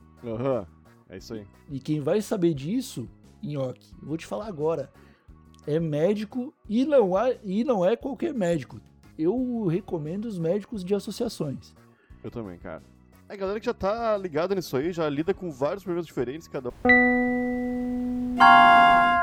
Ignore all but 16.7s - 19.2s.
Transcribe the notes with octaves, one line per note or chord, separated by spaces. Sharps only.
B3 B6
F5 G5 A#5 C6 C#6 F6 G#6